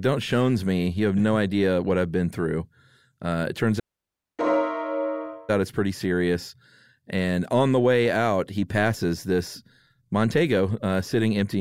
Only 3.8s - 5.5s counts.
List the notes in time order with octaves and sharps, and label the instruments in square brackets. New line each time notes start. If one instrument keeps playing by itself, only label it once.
[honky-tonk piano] D#4 A#4 C#5 E5 A#5 C6